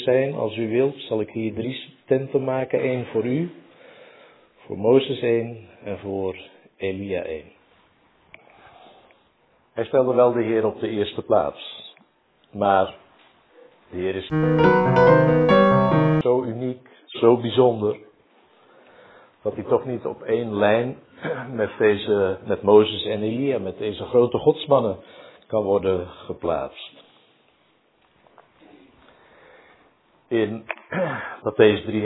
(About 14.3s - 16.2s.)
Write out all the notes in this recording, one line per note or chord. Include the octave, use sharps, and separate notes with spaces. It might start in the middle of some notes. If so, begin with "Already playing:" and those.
Already playing: D#3
B3
A#4
F#3 B4
C3
B4
D#3 C5
B3
G3 C#5
C3
D#3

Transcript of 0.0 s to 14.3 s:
zijn, als u wilt zal ik hier drie tenten maken, één voor u, voor Mozes één en voor Elia één. Hij stelde wel de Heer op de eerste plaats. Maar de Heer is